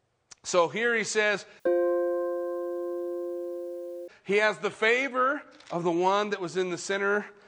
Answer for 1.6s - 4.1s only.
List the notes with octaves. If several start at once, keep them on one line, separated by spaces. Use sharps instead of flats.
F4 C5